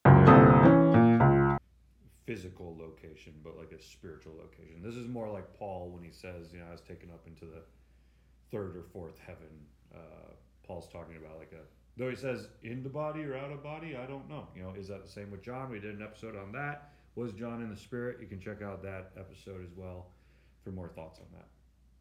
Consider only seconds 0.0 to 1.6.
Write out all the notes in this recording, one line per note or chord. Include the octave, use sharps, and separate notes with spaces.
F#1 C#2 F#2
G1 C2 A#2 C4 A4 D#6
E3 C#4
A#2
C#2 F4